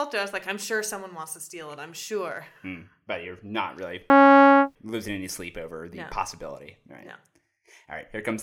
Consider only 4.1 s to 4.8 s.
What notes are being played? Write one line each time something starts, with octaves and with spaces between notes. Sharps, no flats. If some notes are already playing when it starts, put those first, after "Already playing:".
Already playing: C#4